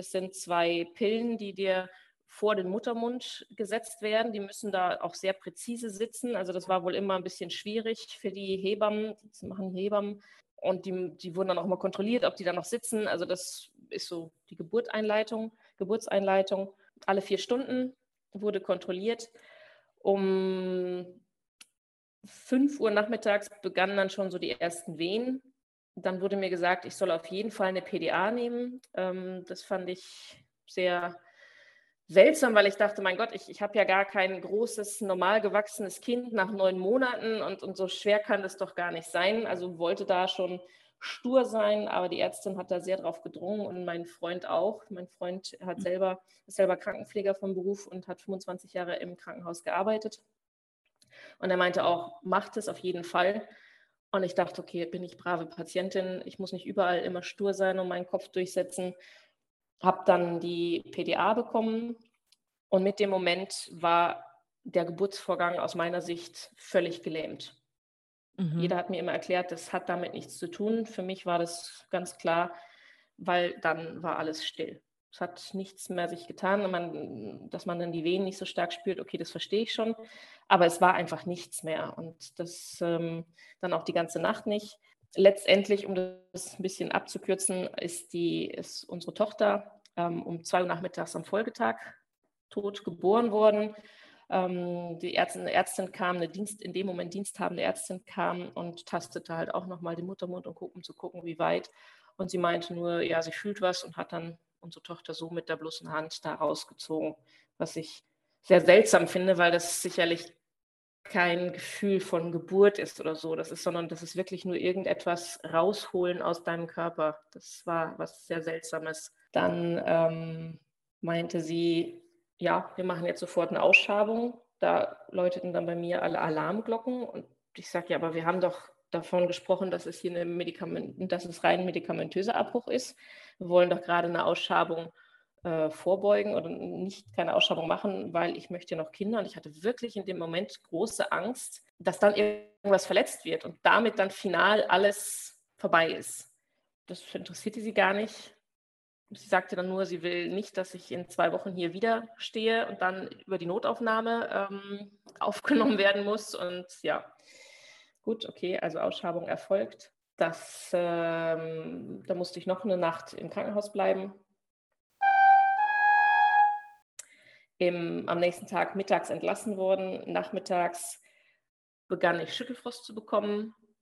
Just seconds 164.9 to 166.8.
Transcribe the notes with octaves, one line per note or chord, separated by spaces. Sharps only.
G5
G#5